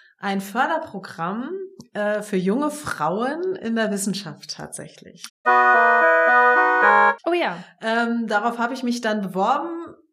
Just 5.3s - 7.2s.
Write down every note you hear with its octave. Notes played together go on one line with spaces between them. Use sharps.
B3 F#4 B4 D#5
A#3
E4
B3
D#4 F#4
G#3 A#4 C#5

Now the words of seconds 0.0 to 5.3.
ein Förderprogramm äh, für junge Frauen in der Wissenschaft tatsächlich.